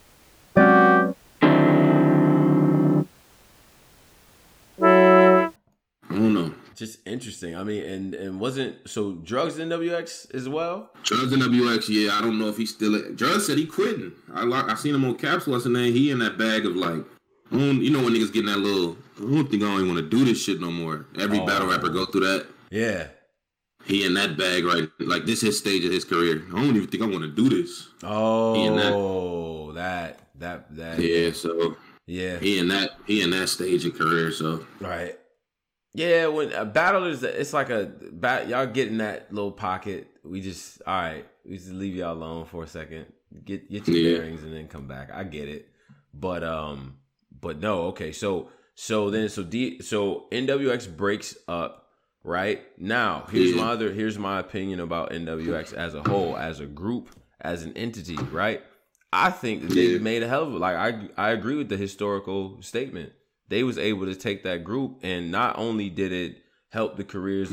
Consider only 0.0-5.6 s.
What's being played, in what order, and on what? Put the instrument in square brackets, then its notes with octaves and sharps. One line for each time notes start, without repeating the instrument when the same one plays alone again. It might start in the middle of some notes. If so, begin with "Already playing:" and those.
[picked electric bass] F#3 G#3 C4 [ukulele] C#4 B4 D5 [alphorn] F#4 [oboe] G4
[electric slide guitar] D3 D#3 F#3 C4 D4 E4
[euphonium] F#3 [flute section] E4 A4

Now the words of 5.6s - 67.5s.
I don't know. Just interesting. I mean, and and wasn't so drugs in WX as well. Drugs in WX, yeah, I don't know if he's still. Drugs said he quitting. I like. I seen him on Capsule. What's the name? He in that bag of like, you know when niggas getting that little. I don't think I don't even want to do this shit no more. Every Oh. battle rapper go through that. Yeah. He in that bag right, like this his stage of his career. I don't even think I want to do this. in that. Oh, that that that. Yeah, so Yeah. he in that he in that stage of career. So Right. Yeah, when a battle is, it's like a bat. Y'all get in that little pocket. We just, all right. We just leave y'all alone for a second. Get get your Yeah. bearings and then come back. I get it, but um, but no. Okay, so so then so D so NWX breaks up. Right now, here's Yeah. my other. Here's my opinion about NWX as a whole, as a group, as an entity. Right. I think that they Yeah. made a hell of a like. I I agree with the historical statement they was able to take that group and not only did it help the careers